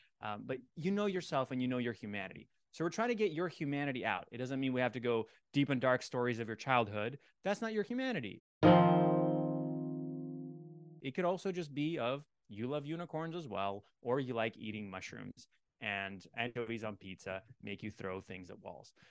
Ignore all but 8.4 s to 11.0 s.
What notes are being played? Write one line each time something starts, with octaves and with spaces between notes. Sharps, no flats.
D#3 F3 C4